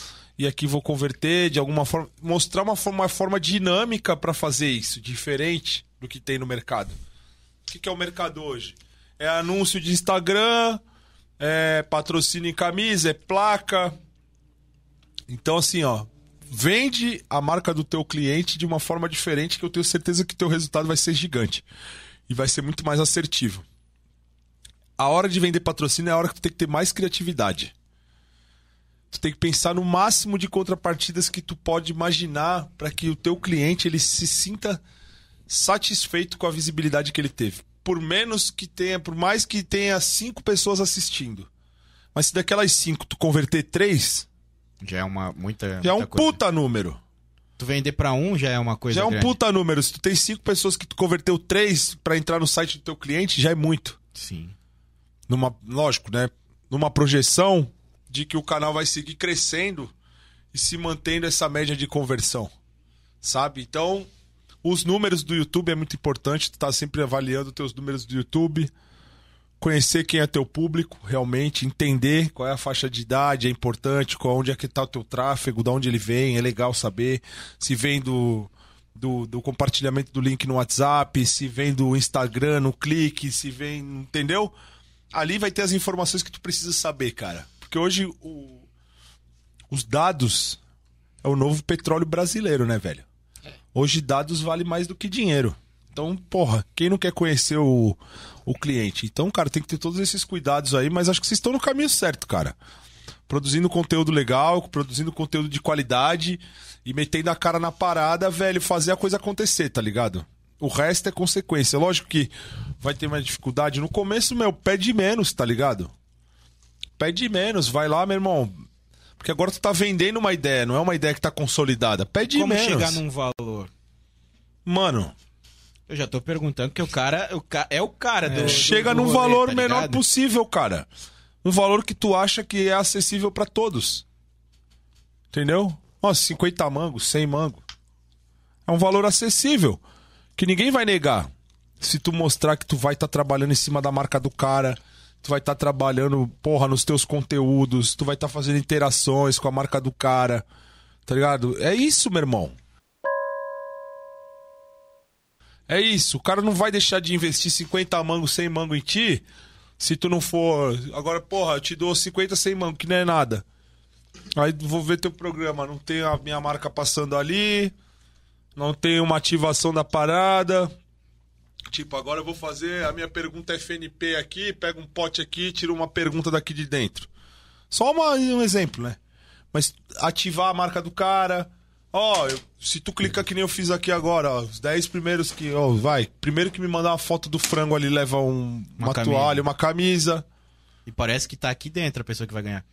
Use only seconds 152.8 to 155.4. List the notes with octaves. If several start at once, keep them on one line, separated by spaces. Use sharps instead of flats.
C#5 D#5 B5 C6 G#6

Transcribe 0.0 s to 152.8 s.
E aqui vou converter de alguma forma. Mostrar uma forma, uma forma dinâmica para fazer isso, diferente do que tem no mercado. O que, que é o mercado hoje? É anúncio de Instagram, é patrocínio em camisa, é placa, Então, assim, ó, vende a marca do teu cliente de uma forma diferente que eu tenho certeza que teu resultado vai ser gigante. E vai ser muito mais assertivo. A hora de vender patrocínio é a hora que tu tem que ter mais criatividade. Tu tem que pensar no máximo de contrapartidas que tu pode imaginar para que o teu cliente ele se sinta satisfeito com a visibilidade que ele teve. Por menos que tenha, por mais que tenha cinco pessoas assistindo. Mas se daquelas cinco tu converter três, Já é uma muita. já é um coisa. puta número. Tu vender pra um já é uma coisa. Já é um grande. puta número. Se tu tem cinco pessoas que tu converteu três pra entrar no site do teu cliente, já é muito. Sim. Numa, lógico, né? Numa projeção de que o canal vai seguir crescendo e se mantendo essa média de conversão. Sabe? Então, os números do YouTube é muito importante. Tu tá sempre avaliando teus números do YouTube. Conhecer quem é teu público, realmente, entender qual é a faixa de idade, é importante, qual, onde é que tá o teu tráfego, de onde ele vem, é legal saber. Se vem do, do, do compartilhamento do link no WhatsApp, se vem do Instagram, no clique, se vem. Entendeu? Ali vai ter as informações que tu precisa saber, cara. Porque hoje o- os dados é o novo petróleo brasileiro, né, velho? Hoje dados vale mais do que dinheiro. Então, porra, quem não quer conhecer o, o cliente? Então, cara, tem que ter todos esses cuidados aí, mas acho que vocês estão no caminho certo, cara. Produzindo conteúdo legal, produzindo conteúdo de qualidade e metendo a cara na parada, velho, fazer a coisa acontecer, tá ligado? O resto é consequência. Lógico que vai ter mais dificuldade. No começo, meu, pede menos, tá ligado? Pede menos, vai lá, meu irmão. Porque agora tu tá vendendo uma ideia, não é uma ideia que tá consolidada. Pede Como menos. chegar num valor? Mano, Eu já tô perguntando que o cara, o ca- é o cara do. chega do- do num valor tá menor possível, cara. Um valor que tu acha que é acessível pra todos. Entendeu? Ó, 50 mangos, 100 mangos. É um valor acessível. Que ninguém vai negar. Se tu mostrar que tu vai estar trabalhando em cima da marca do cara, tu vai estar trabalhando, porra, nos teus conteúdos, tu vai estar fazendo interações com a marca do cara. Tá ligado? É isso, meu irmão.